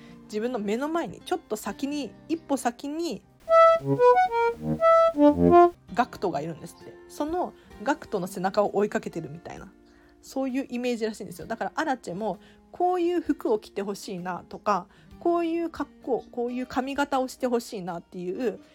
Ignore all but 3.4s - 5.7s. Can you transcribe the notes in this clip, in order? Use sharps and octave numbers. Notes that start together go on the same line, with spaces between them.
E5
C#3
B4
F#5
A#4
D#2
E5
D4
F2
F4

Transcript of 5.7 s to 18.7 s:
ガクトがいるんですって。そのガクトの背中を追いかけてるみたいな。そういうイメージらしいんですよ。だからアラチェもこういう服を着てほしいなとかこういう格好こういう髪型をしてほしいなっていう